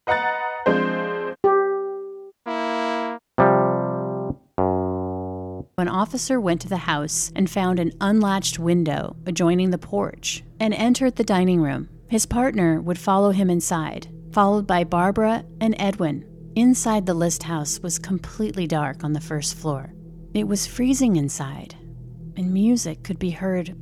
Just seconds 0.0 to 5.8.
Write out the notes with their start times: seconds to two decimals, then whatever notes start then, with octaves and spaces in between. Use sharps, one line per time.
0.07 B4 D#5 F#5 A#5 F#6 A6
0.66 F3 G#3 C4 D4 C5
1.44 G4
2.47 A#3 E4
3.38 C3 F3 G3
4.58 F#2